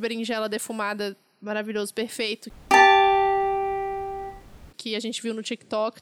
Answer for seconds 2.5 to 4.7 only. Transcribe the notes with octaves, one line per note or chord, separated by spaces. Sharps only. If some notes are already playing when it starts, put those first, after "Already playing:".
G4 A5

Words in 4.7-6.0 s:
que a gente viu no TikTok,